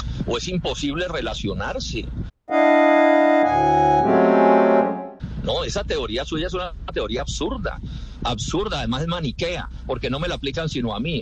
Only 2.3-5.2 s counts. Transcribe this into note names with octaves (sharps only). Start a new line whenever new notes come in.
D4 E4 D#5 F5 F#5
D2 A2 F#5 G#5
F#3 G#3 A3 C4 C#4 G4